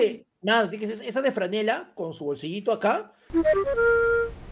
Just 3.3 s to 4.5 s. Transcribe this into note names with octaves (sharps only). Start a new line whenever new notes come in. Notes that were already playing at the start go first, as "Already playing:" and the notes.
E4
D#5
G4
C#5
A#4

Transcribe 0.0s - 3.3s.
de, mano, esa de franela con su bolsillito acá